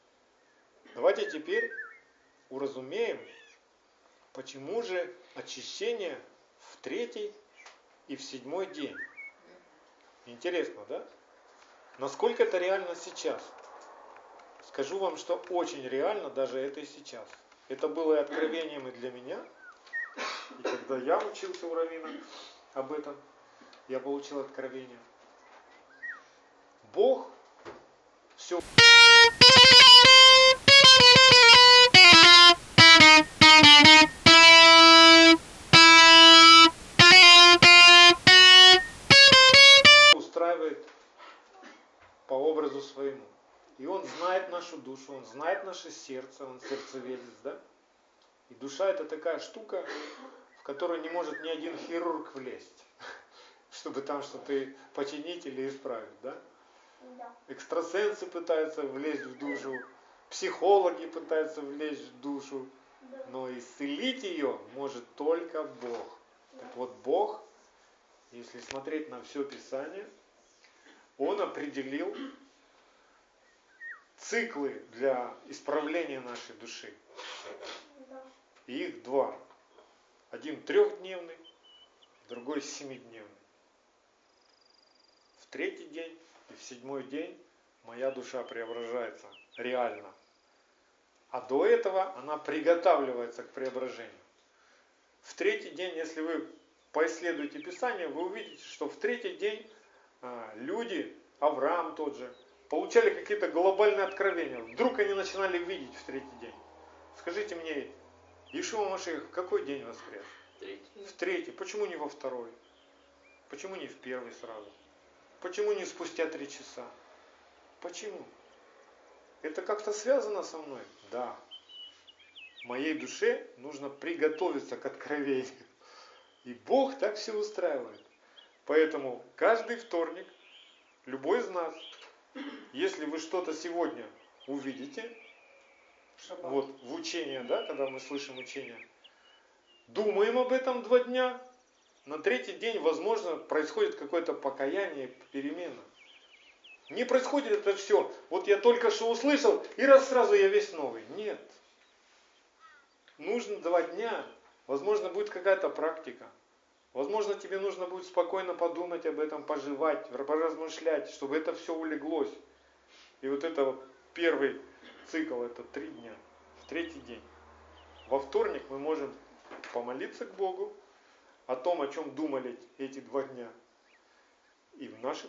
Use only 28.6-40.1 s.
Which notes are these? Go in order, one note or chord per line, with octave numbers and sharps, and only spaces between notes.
A#4
B4
C5
B4
C5
B4
C5
B4
C5
C#5
C5
B4
C5
B4
A#4
B4
F#4
F4
E4
F4
E4
D#4
D#4
D4
D#4
E4
E4
F4
F#4
F4
F4
F#4
C#5
C5
C#5
D5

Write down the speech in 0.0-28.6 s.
Давайте теперь уразумеем, почему же очищение в третий и в седьмой день. Интересно, да? Насколько это реально сейчас? Скажу вам, что очень реально даже это и сейчас. Это было и откровением и для меня. И когда я учился у Равина об этом, я получил откровение. Бог все